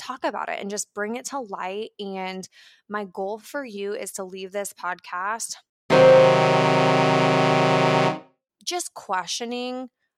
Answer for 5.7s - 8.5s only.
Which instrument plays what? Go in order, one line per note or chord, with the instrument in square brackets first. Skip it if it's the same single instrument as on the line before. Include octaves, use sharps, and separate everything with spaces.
[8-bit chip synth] C3 D#3 F#3 [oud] C4 C5